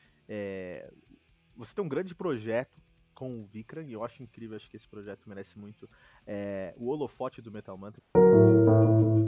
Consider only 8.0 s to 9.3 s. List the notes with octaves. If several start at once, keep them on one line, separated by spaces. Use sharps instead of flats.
F#3 A#4
A2
A2
A2
A2
A2